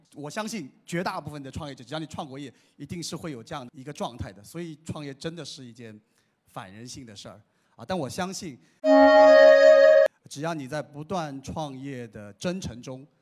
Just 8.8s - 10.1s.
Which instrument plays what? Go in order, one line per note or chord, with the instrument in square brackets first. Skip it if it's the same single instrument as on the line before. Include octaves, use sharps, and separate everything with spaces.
[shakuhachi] C#4 [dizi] D#5
[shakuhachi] C#5